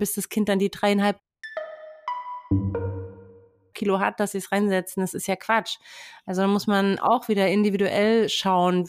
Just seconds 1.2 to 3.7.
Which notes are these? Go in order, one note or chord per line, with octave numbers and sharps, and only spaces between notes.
A6
D#5
B5
G2
A#4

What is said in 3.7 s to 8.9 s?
Kilo hat, dass sie es reinsetzen. Das ist ja Quatsch. Also da muss man auch wieder individuell schauen,